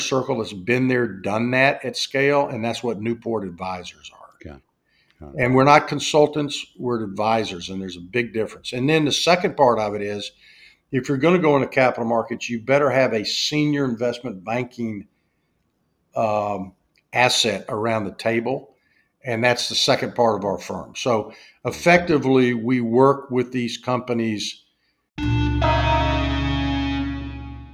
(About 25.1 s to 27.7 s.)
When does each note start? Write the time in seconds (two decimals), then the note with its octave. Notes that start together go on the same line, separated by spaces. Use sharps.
25.18 C#2 A#2 D4
25.62 C#4 D#4 E5 F5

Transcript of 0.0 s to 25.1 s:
circle that's been there, done that at scale, and that's what Newport advisors are. Okay. And we're not consultants, we're advisors, and there's a big difference. And then the second part of it is if you're going to go into capital markets, you better have a senior investment banking um, asset around the table. And that's the second part of our firm. So effectively, we work with these companies